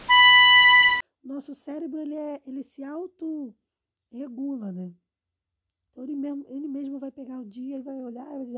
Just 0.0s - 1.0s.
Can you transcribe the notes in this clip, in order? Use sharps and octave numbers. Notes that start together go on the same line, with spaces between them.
B5